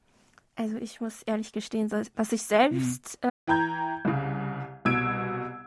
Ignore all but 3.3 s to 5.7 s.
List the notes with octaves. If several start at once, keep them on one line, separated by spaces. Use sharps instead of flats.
E3 G5 A#5 G6 G#6
C2 C#3
C2 B2 E6 G#6 D7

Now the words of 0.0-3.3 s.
Also ich muss ehrlich gestehen, was ich selbst mhm.